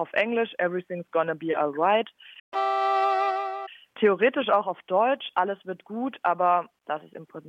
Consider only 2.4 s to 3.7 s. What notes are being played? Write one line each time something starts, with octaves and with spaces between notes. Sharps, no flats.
G4 E5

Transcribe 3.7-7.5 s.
Theoretisch auch auf Deutsch, alles wird gut, aber das ist im,